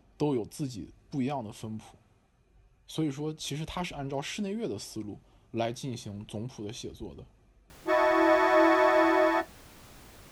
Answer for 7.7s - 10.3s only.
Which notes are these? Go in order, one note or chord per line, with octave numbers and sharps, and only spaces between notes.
E4 F#4 D#5 A5 C#6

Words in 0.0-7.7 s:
都有自己不一样的分谱，所以说其实它是按照室内乐的思路来进行总谱的写作的。